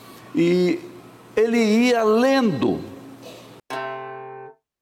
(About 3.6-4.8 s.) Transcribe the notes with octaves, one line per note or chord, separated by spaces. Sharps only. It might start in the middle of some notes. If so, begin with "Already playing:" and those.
C3 A3